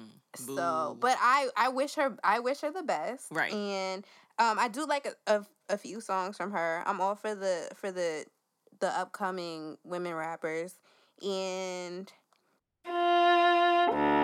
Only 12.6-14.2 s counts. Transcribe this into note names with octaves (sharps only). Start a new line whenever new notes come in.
F4
D2